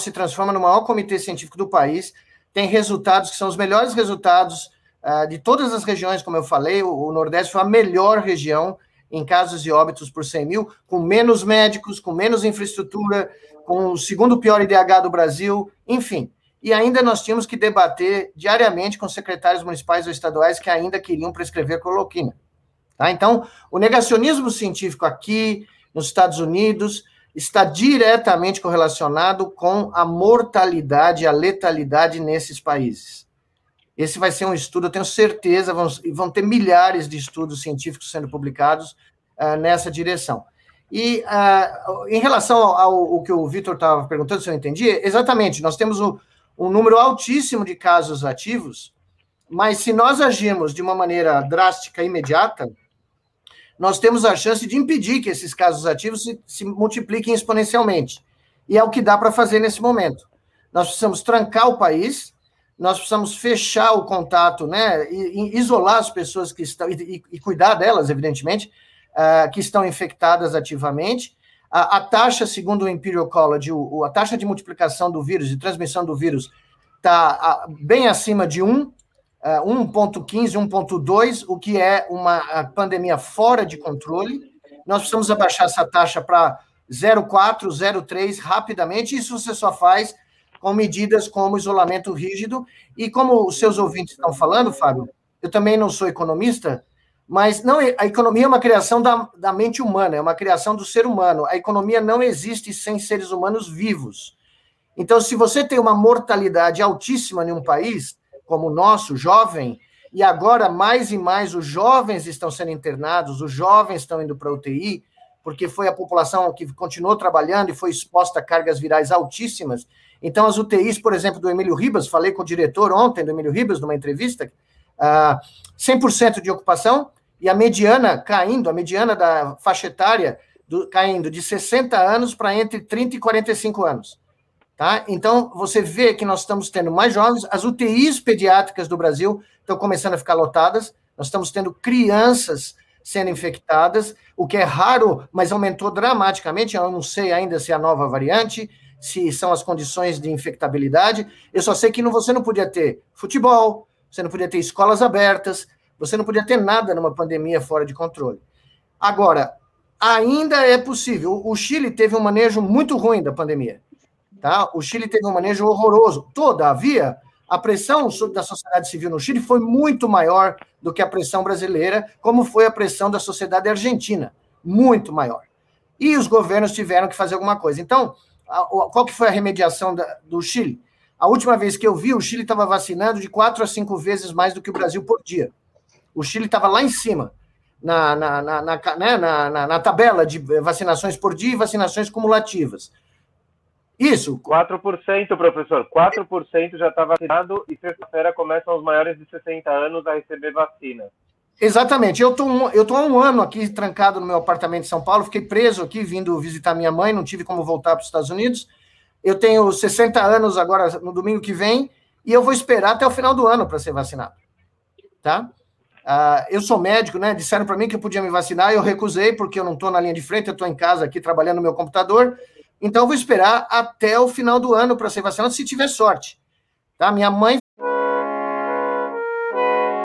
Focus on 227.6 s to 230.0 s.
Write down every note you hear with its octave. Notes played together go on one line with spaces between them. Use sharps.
G#3 C#4 F4 B4
B4
A#4
G#3 C#4 F#4 B4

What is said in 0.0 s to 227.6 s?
se transforma no maior comitê científico do país, tem resultados que são os melhores resultados uh, de todas as regiões, como eu falei, o, o, Nordeste foi a melhor região em casos de óbitos por 100 mil, com menos médicos, com menos infraestrutura, com o segundo pior IDH do Brasil, enfim. E ainda nós tínhamos que debater diariamente com secretários municipais ou estaduais que ainda queriam prescrever cloroquina. Tá? Então, o negacionismo científico aqui, nos Estados Unidos, está diretamente correlacionado com a mortalidade, a letalidade nesses países. Esse vai ser um estudo, eu tenho certeza, vão, vão ter milhares de estudos científicos sendo publicados uh, nessa direção. E uh, em relação ao, ao, ao que o Vitor estava perguntando, se eu entendi, exatamente, nós temos um, um número altíssimo de casos ativos, mas se nós agirmos de uma maneira drástica, imediata, nós temos a chance de impedir que esses casos ativos se, se multipliquem exponencialmente. E é o que dá para fazer nesse momento. Nós precisamos trancar o país, nós precisamos fechar o contato, né, e, e isolar as pessoas que estão, e, e cuidar delas, evidentemente, uh, que estão infectadas ativamente. A, a, taxa, segundo o Imperial College, o, a taxa de multiplicação do vírus, de transmissão do vírus, está bem acima de 1, 1,15, é, 1,2, o que é uma pandemia fora de controle. Nós precisamos abaixar essa taxa para 0,4, 0,3 rapidamente. Isso você só faz com medidas como isolamento rígido. E como os seus ouvintes estão falando, Fábio, eu também não sou economista, mas não a economia é uma criação da, da mente humana, é uma criação do ser humano. A economia não existe sem seres humanos vivos. Então, se você tem uma mortalidade altíssima em um país, como o nosso, jovem, e agora mais e mais os jovens estão sendo internados, os jovens estão indo para UTI, porque foi a população que continuou trabalhando e foi exposta a cargas virais altíssimas. Então, as UTIs, por exemplo, do Emílio Ribas, falei com o diretor ontem do Emílio Ribas, numa entrevista, uh, ah, 100% de ocupação, e a mediana caindo, a mediana da faixa etária do, caindo de 60 anos para entre 30 e 45 anos. Tá? Então, você vê que nós estamos tendo mais jovens, as UTIs pediátricas do Brasil estão começando a ficar lotadas, nós estamos tendo crianças sendo infectadas, o que é raro, mas aumentou dramaticamente. Eu não sei ainda se é a nova variante, se são as condições de infectabilidade. Eu só sei que não, você não podia ter futebol, você não podia ter escolas abertas, você não podia ter nada numa pandemia fora de controle. Agora, ainda é possível. O Chile teve um manejo muito ruim da pandemia. Tá? O Chile teve um manejo horroroso. Todavia, a pressão da sociedade civil no Chile foi muito maior do que a pressão brasileira, como foi a pressão da sociedade argentina, muito maior. E os governos tiveram que fazer alguma coisa. Então, qual que foi a remediação do Chile? A última vez que eu vi, o Chile estava vacinando de quatro a cinco vezes mais do que o Brasil por dia. O Chile estava lá em cima, na, na, na, na, né, tabela de vacinações por dia e vacinações cumulativas. Isso. 4%, professor. 4% já está vacinado e sexta-feira começam os maiores de 60 anos a receber vacina. Exatamente. Eu tô, eu tô há um ano aqui trancado no meu apartamento em São Paulo, fiquei preso aqui, vindo visitar minha mãe, não tive como voltar para os Estados Unidos. Eu tenho 60 anos agora, no domingo que vem, e eu vou esperar até o final do ano para ser vacinado. Tá? Uh, eu sou médico, né? Disseram para mim que eu podia me vacinar, eu recusei, porque eu não estou na linha de frente, eu estou em casa aqui trabalhando no meu computador. Então, eu vou esperar até o final do ano para ser vacinado, se tiver sorte. Tá? Minha mãe,